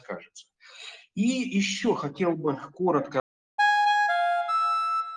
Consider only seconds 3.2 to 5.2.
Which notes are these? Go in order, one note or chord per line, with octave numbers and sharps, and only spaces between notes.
G#5
G#5
F5
E6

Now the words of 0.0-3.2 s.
кажется. И еще хотел бы коротко